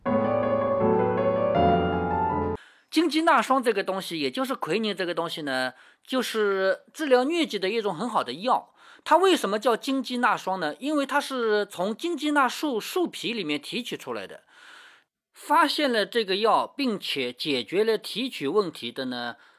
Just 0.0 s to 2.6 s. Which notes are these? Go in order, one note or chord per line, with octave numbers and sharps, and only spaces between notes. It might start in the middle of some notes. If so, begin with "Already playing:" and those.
A2 G#3 B3 C#5
D5
C#5
C#5
A2 F#3 B3 A4
B4
C#5
D5
F2 D3 F#3 B3 F5
F5
G#5
A5
F2 D3 G#3 B5